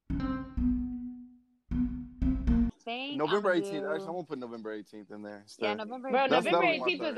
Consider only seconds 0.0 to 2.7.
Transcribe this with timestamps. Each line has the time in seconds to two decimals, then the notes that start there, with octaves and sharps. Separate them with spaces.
0.10 C#4
0.20 C4
0.57 B3
1.71 B3
2.22 C4
2.47 A#3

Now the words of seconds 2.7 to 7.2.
think November eighteenth. Actually, I'm gonna put November eighteenth in there. Yeah, November. Bro, November eighteenth was